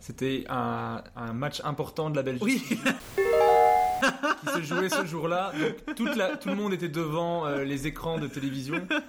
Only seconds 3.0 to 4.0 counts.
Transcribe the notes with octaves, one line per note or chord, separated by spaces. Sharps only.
G4
A#4
D#5
G#5
F#5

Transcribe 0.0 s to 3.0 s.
c'était un, un match important de la Belgique Oui,